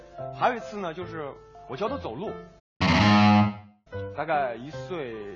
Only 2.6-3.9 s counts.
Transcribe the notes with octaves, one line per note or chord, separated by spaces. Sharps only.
F#2
E2
F#2
G#2